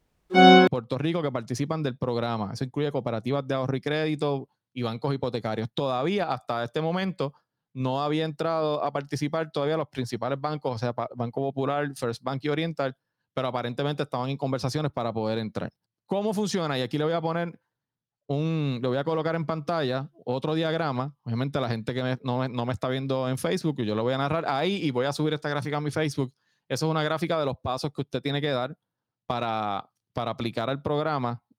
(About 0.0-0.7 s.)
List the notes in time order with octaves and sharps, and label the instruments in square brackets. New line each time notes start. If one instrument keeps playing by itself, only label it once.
[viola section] F#3 C4 F#5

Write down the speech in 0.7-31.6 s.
Puerto Rico que participan del programa. Eso incluye cooperativas de ahorro y crédito y bancos hipotecarios. Todavía, hasta este momento, no había entrado a participar todavía los principales bancos, o sea, Banco Popular, First Bank y Oriental, pero aparentemente estaban en conversaciones para poder entrar. ¿Cómo funciona? Y aquí le voy a poner le voy a colocar en pantalla otro diagrama. Obviamente la gente que no, no, me está viendo en Facebook, yo lo voy a narrar ahí y voy a subir esta gráfica a mi Facebook. Eso es una gráfica de los pasos que usted tiene que dar para, para aplicar al programa.